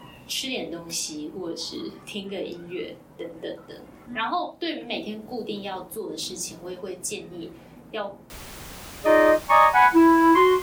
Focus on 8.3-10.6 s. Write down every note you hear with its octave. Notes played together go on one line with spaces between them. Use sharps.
D#4 F4 G#4 D5 D#5
D5 D#5 G#5 A#5 C#6 D#6
F#5 G#5 B5
E4
F#4 C6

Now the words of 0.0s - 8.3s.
吃点东西，或者是听个音乐等等的。然后，对于每天固定要做的事情，我也会建议。要